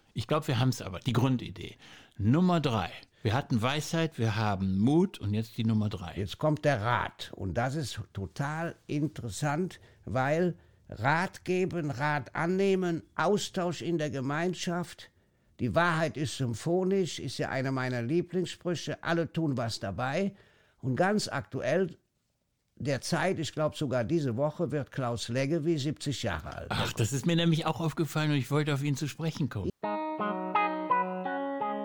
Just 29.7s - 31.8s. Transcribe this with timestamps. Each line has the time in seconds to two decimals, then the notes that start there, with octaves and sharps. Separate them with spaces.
29.83 G#3 D#4
30.19 F#3 G#3
30.55 D#4 G#4
30.90 F#3 B4
31.25 C#4 F#4
31.60 G#3 G#4